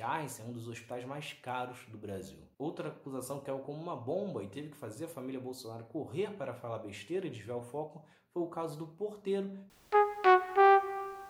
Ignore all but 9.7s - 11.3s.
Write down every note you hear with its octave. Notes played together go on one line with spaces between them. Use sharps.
G#4
F#4
G4